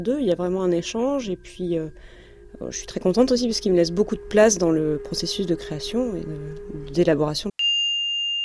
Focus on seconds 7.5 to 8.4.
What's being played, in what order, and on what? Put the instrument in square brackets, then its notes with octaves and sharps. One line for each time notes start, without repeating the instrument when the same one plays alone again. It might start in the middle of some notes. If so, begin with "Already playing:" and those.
[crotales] F7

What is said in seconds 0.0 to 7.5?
deux, il y a vraiment un échange, et puis euh, je suis très contente aussi parce qu'il me laisse beaucoup de place dans le processus de création et d'élaboration